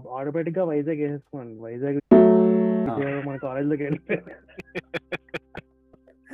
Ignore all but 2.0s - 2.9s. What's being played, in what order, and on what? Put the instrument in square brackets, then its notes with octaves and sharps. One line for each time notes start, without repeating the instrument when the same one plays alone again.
[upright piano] F#3 A3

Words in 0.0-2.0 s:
ఆటోమేటిక్గా వైజాగ్ వేసేసుకున్నాను. వైజాగ్.